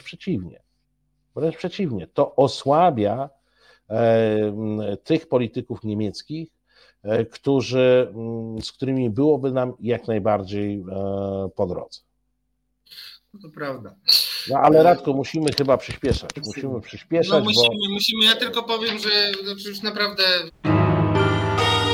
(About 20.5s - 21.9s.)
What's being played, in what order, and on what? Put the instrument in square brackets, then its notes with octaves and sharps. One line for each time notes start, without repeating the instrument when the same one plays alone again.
[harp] E2 G#2 E6 [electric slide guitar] D#3 F3 F#3 [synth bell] D#4 E4
[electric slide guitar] D4 D#5 A5 [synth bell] G4 D6 F6
[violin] A#4 [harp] F#5 [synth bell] D#6